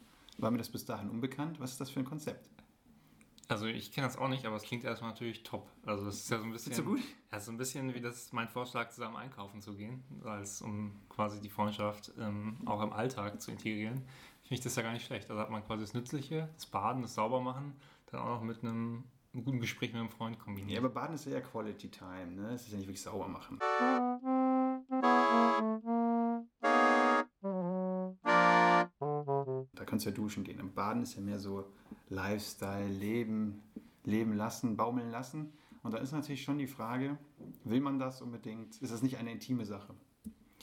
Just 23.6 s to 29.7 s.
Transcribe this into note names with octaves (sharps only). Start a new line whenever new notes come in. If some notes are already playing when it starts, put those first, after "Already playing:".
Already playing: F#4 A4 D5
B3
C4
B3
C4
C4
B3 E4 G#4 C#5
A#3
A3
A#3
A#3 B3 D#4 G#4 C#5 F5
G3
F#3
F3
F#3
F3 A#3 D4 F4 A#4 D5
C#3
D3
C#3
C3